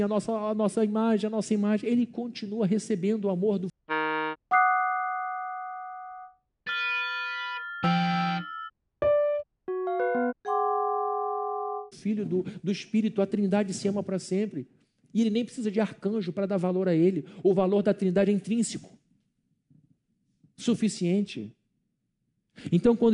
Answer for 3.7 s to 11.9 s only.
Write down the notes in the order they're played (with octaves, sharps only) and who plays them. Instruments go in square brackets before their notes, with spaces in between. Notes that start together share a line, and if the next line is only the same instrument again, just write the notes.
[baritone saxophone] D#3
[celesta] F#5 D6 D#6 F#6 C7
[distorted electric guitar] B4 [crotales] F6 A6
[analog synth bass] F3 [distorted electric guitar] D#4 F5 [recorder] G5 [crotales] E6
[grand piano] D5
[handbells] F#4
F5
B4
B3
[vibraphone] G#4 F#5 G5 C6 D6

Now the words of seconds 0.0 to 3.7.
a nossa, a nossa imagem, a nossa imagem. Ele continua recebendo o amor do